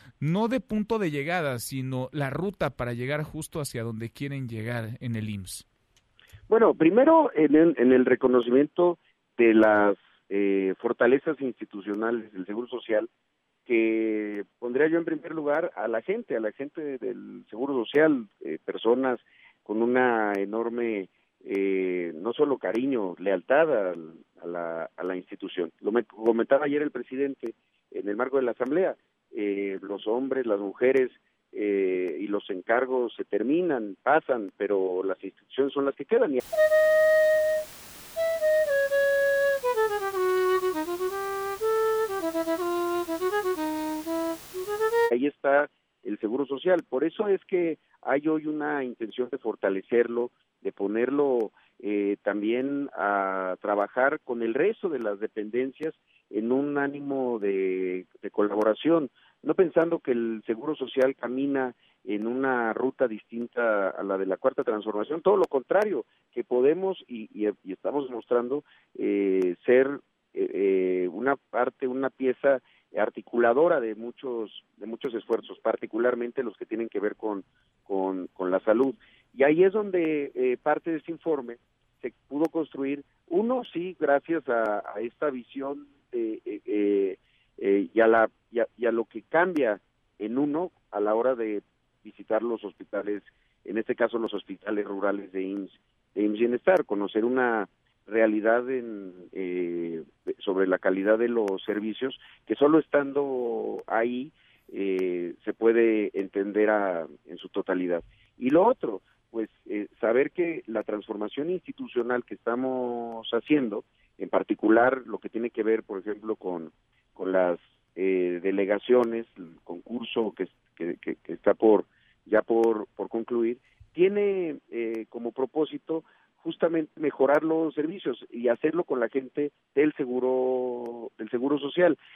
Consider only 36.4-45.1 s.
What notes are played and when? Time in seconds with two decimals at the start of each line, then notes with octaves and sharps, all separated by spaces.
36.52 E5
36.57 D#5
36.70 D#5
38.16 E5
38.40 D#5
38.66 D5
38.70 C#5
38.90 C#5
39.63 B4
39.75 A4
39.89 G#4
40.00 G4
40.12 G4
40.16 F#4
40.61 F#4
40.74 D#4
40.86 F4
40.99 F#4
41.10 G4
41.60 A4
42.08 G4
42.21 E4
42.33 E4
42.46 E4
42.58 F#4
42.61 F4
43.07 E4
43.20 F#4
43.31 G#4
43.43 F#4
43.56 D#4
44.05 E4
44.53 F#4
44.66 G#4
44.78 A4
44.90 A#4